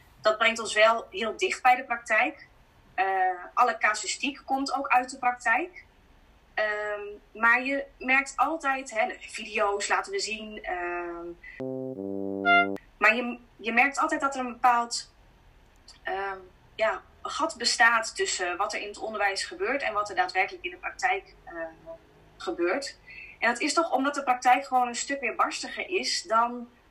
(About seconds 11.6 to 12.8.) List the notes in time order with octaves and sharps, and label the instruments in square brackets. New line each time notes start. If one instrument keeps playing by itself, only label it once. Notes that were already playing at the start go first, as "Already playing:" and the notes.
Already playing: [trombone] C3
G2
[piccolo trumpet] F5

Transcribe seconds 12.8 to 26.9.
maar je, je merkt altijd dat er een bepaald um, ja, gat bestaat tussen wat er in het onderwijs gebeurt en wat er daadwerkelijk in de praktijk gebeurt. En dat is toch omdat de praktijk gewoon een stuk weer barstiger is dan